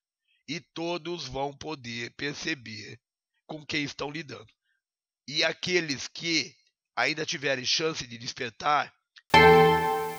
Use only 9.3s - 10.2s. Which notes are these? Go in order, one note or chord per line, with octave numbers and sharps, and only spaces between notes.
E2 A4 G5 C6